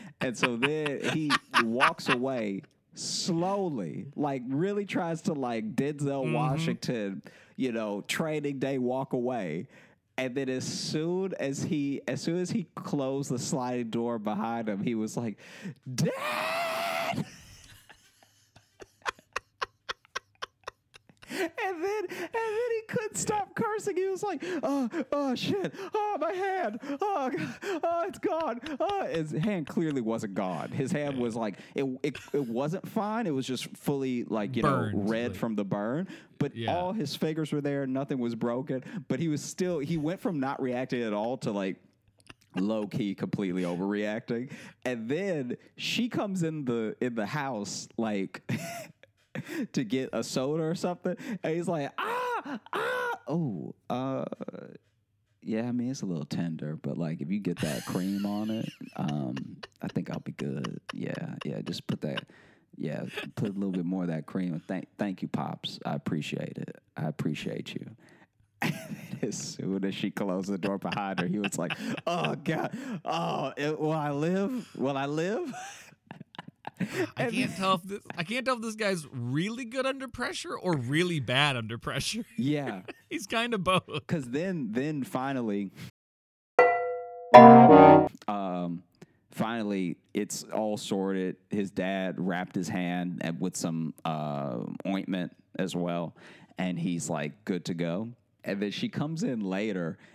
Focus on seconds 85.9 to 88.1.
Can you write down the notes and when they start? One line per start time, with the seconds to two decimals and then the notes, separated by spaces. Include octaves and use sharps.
86.59 B4 F5
87.34 C3 A#3 D#5 F#5 B5
87.68 F#2 D#3 D4